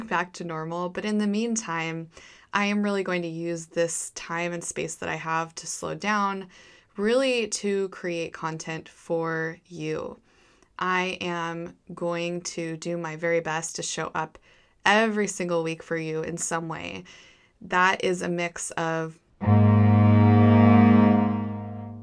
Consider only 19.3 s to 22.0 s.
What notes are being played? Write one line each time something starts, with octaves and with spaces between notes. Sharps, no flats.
G#2 A#3